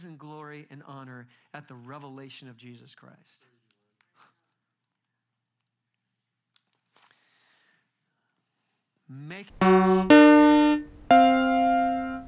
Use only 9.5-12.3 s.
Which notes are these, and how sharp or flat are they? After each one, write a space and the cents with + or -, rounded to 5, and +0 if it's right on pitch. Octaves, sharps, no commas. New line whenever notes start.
F#3 +30 F#4 +5
D4 +30 A#4 -20
C4 +0 F5 +0